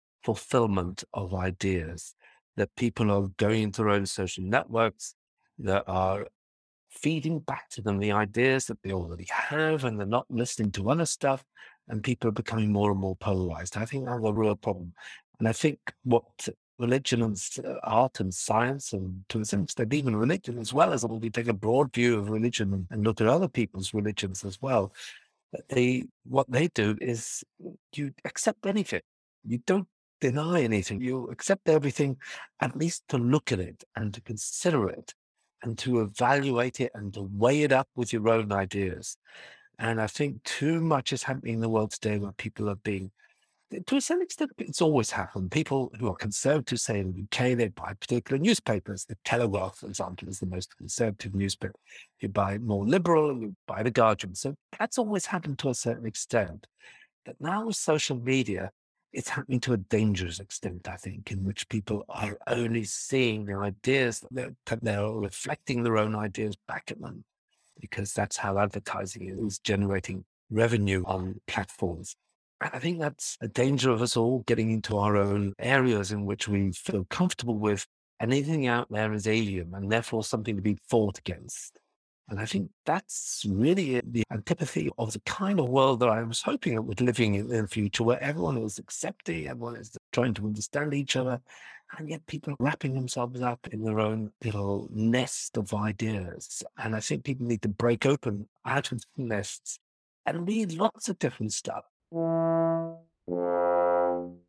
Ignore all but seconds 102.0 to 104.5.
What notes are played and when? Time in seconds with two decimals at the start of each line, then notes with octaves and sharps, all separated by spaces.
102.14 E3
103.30 F2